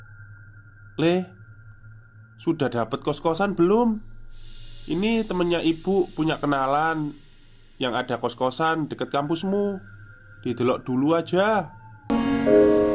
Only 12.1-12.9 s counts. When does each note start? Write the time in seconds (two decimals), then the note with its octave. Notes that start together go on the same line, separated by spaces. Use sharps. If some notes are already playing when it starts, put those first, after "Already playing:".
Already playing: A#3 C#4
12.46 D#4 G#4 C5 D#5